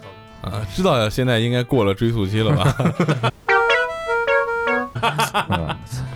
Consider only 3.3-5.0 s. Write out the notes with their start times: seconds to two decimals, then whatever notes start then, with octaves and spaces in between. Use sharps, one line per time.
3.48 G4 A#4
3.69 C#5 E5
3.74 B4
3.88 E5
4.08 A#4
4.27 A#4 C#5
4.47 A#4
4.67 B3 C#5